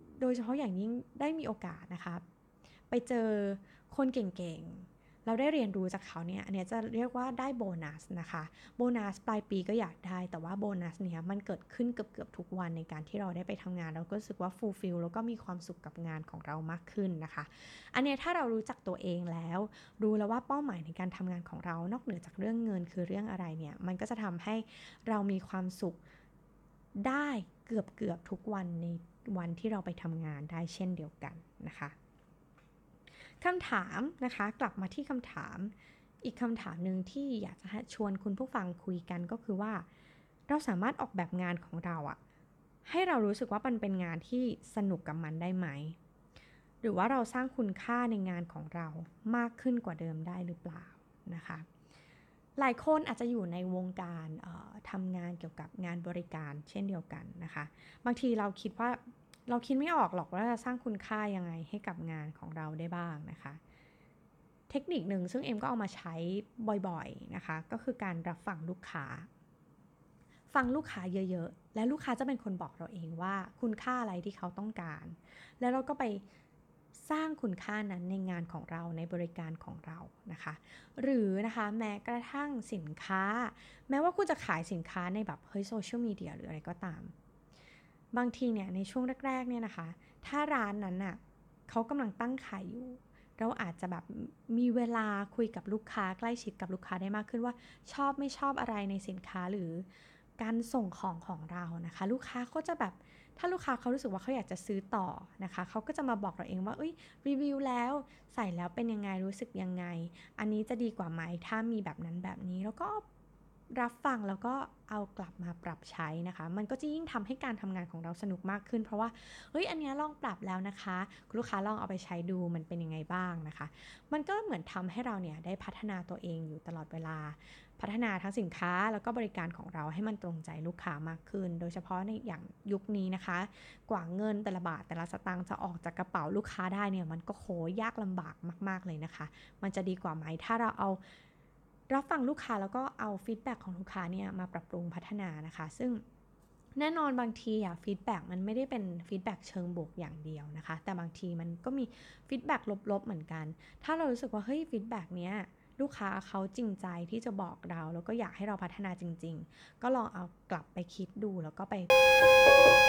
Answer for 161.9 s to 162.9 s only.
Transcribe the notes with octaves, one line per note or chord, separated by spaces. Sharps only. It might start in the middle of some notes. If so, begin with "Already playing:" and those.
Already playing: C5 G#5
C5 G#5
C#5
C5
C#5
C5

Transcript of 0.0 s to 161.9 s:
โดยเฉพาะอย่างยิ่งได้มีโอกาสนะคะไปเจอคนเก่งเราได้เรียนรู้จากเขาเนี่ยอันนี้จะเรียกว่าได้โบนัสนะคะ โบนัสปลายปีก็อยากได้ แต่ว่าโบนัสเนี่ยมันเกิดขึ้นเกือบๆทุกวันในการที่เราได้ไปทำงาน เราก็รู้สึกว่า fulfill แล้วก็มีความสุขกับงานของเรามากขึ้นนะคะ อันนี้ถ้าเรารู้จักตัวเองแล้วรู้แล้วว่าเป้าหมายในการทำงานของเรานอกเหนือจากเรื่องเงินคือเรื่องอะไรเนี่ยมันก็จะทำให้เรามีความสุขได้เกือบเกือบทุกวันในวันที่เราไปทำงานได้เช่นเดียวกันนะคะคำถามนะคะ กลับมาที่คำถามอีกคำถามหนึ่งที่อยากจะชวนคุณผู้ฟังคุยกันก็คือว่าเราสามารถออกแบบงานของเราอะให้เรารู้สึกว่ามันเป็นงานที่สนุกกับมันได้ไหมหรือว่าเราสร้างคุณค่าในงานของเรามากขึ้นกว่าเดิมได้หรือเปล่านะคะหลายคนอาจจะอยู่ในวงการทำงานเกี่ยวกับงานบริการเช่นเดียวกันนะคะบางทีเราคิดว่าเราคิดไม่ออกหรอกว่าจะสร้างคุณค่ายังไงให้กับงานของเราได้บ้างนะคะเทคนิคหนึ่งซึ่งเอ็มก็เอามาใช้บ่อยๆนะคะ ก็คือการรับฟังลูกค้าฟังลูกค้าเยอะๆ และลูกค้าจะเป็นคนบอกเราเองว่าคุณค่าอะไรที่เขาต้องการแล้วเราก็ไปสร้างคุณค่านั้นในงานของเราในบริการของเรานะคะหรือนะคะแม้กระทั่งสินค้าแม้ว่าคุณจะขายสินค้าในแบบเฮ้ยโซเชียลมีเดียหรืออะไรก็ตามบางทีเนี่ยในช่วงแรกๆเนี่ยนะคะถ้าร้านนั้นน่ะเขากำลังตั้งขายอยู่เราอาจจะแบบมีเวลาคุยกับลูกค้าใกล้ชิดกับลูกค้าได้มากขึ้นว่าชอบไม่ชอบอะไรในสินค้าหรือการส่งของของเรานะคะ ลูกค้าก็จะแบบถ้าลูกค้าเขารู้สึกว่าเขาอยากจะซื้อต่อนะคะเขาก็จะมาบอกเราเองว่าเอ้ยรีวิวแล้วใส่แล้วเป็นยังไงรู้สึกยังไงอันนี้จะดีกว่าไหมถ้ามีแบบนั้นแบบนี้แล้วก็รับฟังแล้วก็เอากลับมาปรับใช้นะคะ มันก็จะยิ่งทำให้การทำงานของเราสนุกมากขึ้น เพราะว่าเฮ้ยอันนี้ลองปรับแล้วนะคะ คุณลูกค้าลองเอาไปใช้ดูมันเป็นยังไงบ้างนะคะมันก็เหมือนทำให้เราเนี่ยได้พัฒนาตัวเองอยู่ตลอดเวลาพัฒนาทั้งสินค้าแล้วก็บริการของเราให้มันตรงใจลูกค้ามากขึ้น โดยเฉพาะในอย่างยุคนี้นะคะกว่าเงินแต่ละบาทแต่ละสตางค์จะออกจากกระเป๋าลูกค้าได้เนี่ยมันก็โหยากลำบากมาก ๆเลยนะคะมันจะดีกว่าไหมถ้าเราเอา รับฟังลูกค้าแล้วก็เอา feedback ของลูกค้าเนี่ยมาปรับปรุงพัฒนานะคะ ซึ่ง แน่นอนบางทีอะ feedback มันไม่ได้เป็น feedback เชิงบวกอย่างเดียวนะคะ แต่บางทีมันก็มี feedback ลบๆเหมือนกัน ถ้าเรารู้สึกว่าเฮ้ย feedback เนี้ย ลูกค้าเขาจริงใจที่จะบอกเรา แล้วก็อยากให้เราพัฒนาจริง ๆ ก็ลองเอากลับไปคิดดูแล้วก็ไป